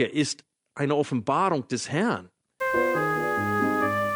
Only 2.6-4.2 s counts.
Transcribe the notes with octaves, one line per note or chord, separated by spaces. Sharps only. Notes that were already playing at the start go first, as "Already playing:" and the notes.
Already playing: C5
B3 F4 B4 D5
D#3 G#4
B3 F4 B4 D5
G#2
G3 C4 D#4
G#2 D5